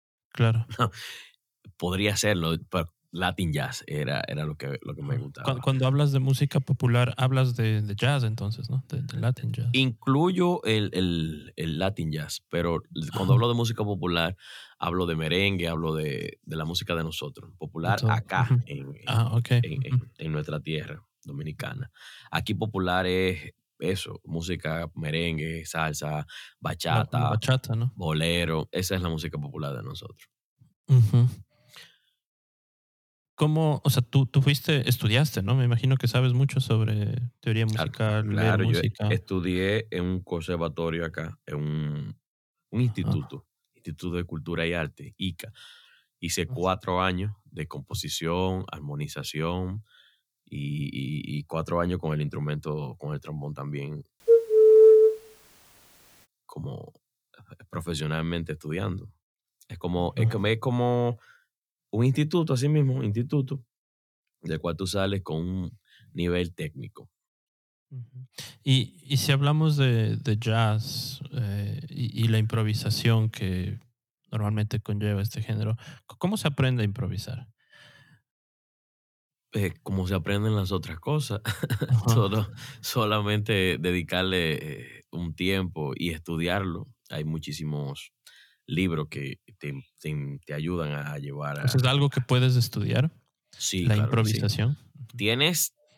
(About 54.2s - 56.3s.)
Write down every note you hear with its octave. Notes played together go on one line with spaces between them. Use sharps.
A#4
A4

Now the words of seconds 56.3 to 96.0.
como profesionalmente estudiando. Es como, es como, es como un instituto, así mismo, un instituto, del cual tú sales con un nivel técnico. Y, y si hablamos de, de jazz eh, y, y la improvisación que normalmente conlleva este género, ¿cómo se aprende a improvisar? eh, como se aprenden las otras cosas, solo, solamente dedicarle eh, un tiempo y estudiarlo. Hay muchísimos libros que te, te- te ayudan a llevar a... ¿Es algo que puedes estudiar? Sí, la claro que sí. improvisación. Tienes,